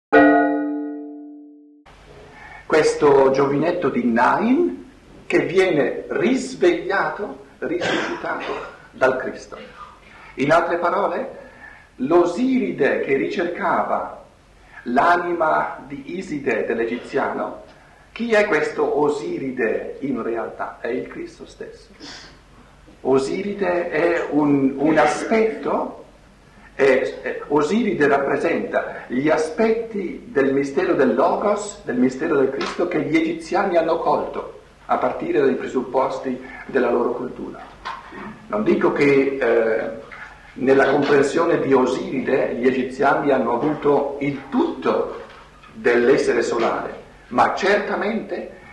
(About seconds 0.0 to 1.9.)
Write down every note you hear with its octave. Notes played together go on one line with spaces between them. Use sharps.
D4 A4 C5 E5 F5